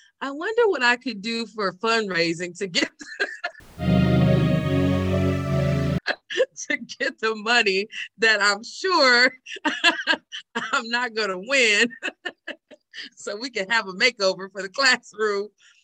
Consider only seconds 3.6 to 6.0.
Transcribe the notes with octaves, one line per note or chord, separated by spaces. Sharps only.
E2 C3 D#3 F#3 D#5 F5
C#5 D#5
F#2 C#3 F#3 C#5 D#5
D5 E5
E2 C#3 F#3 D5 E5